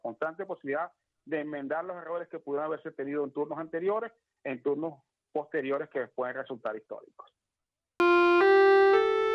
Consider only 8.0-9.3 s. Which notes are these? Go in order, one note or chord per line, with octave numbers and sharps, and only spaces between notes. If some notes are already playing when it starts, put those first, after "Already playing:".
Already playing: F4
G4
A4